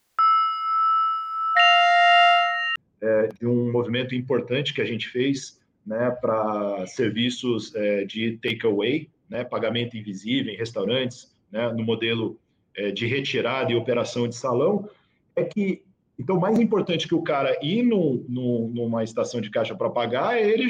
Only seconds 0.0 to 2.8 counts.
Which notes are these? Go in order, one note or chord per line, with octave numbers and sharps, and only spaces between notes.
E6
F5 A#6 F7